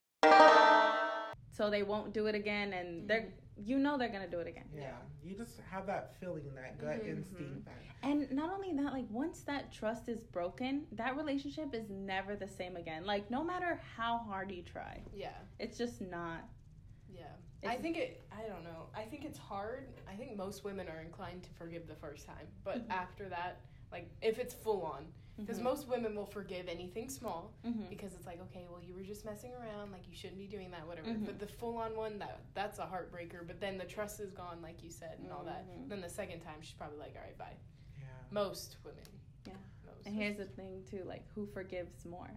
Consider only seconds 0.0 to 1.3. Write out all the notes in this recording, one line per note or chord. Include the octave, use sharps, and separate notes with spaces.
D#3
G4
D#4
A3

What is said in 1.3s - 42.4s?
so they won't do it again, and they're you know they're gonna do it again. Yeah. You just have that feeling, that gut Mhm. instinct. That, And not only that, like once that trust is broken, that relationship is never the same again. Like no matter how hard you try, Yeah. it's just not. Yeah. I think it I don't know. I think it's hard. I think most women are inclined to forgive the first time, but Mhm. after that like if it's full on because Mhm. most women will forgive anything small Mhm. because it's like okay well you were just messing around like you shouldn't be doing that whatever Mhm. but the full on one that that's a heartbreaker but then the trust is gone like you said and all that Mhm. then the second time she's probably like all right bye yeah. most women Yeah. most And here's the thing too, like who forgives more?